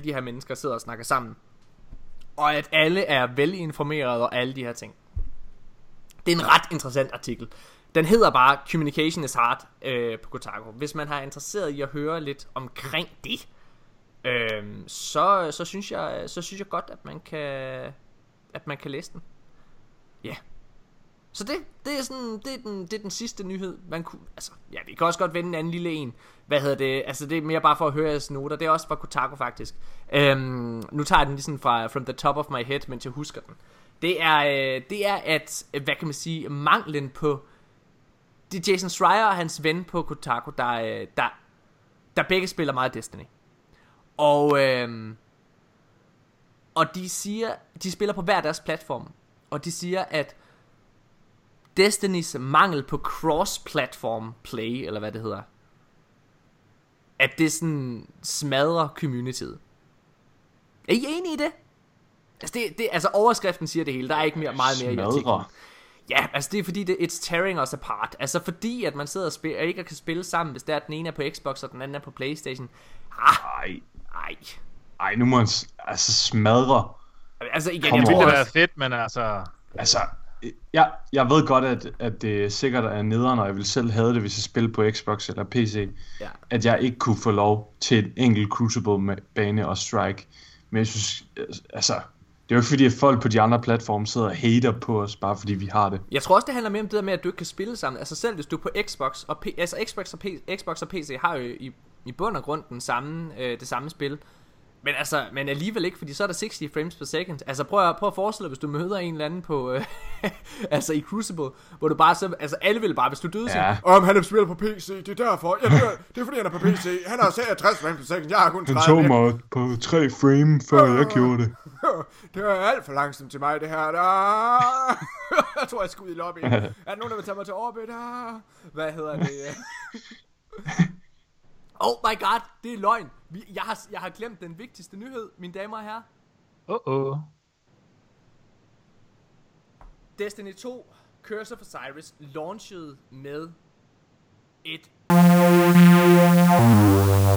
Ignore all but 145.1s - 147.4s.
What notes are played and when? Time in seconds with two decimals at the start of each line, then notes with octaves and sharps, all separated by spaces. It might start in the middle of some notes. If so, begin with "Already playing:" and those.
Already playing: F3
145.75 F3
146.59 A#2
146.73 G#2
146.88 G2